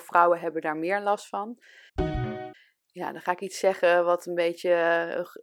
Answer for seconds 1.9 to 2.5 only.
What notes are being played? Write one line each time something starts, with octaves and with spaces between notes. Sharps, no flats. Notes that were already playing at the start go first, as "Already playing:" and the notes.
E3 D#4 F#4
D#3
B2
A2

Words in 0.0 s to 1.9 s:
vrouwen hebben daar meer last van.